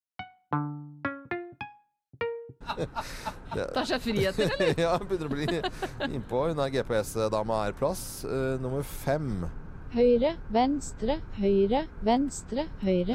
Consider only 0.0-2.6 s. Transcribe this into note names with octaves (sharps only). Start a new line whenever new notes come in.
F#5
D3
C#4
F4
G#5
A#4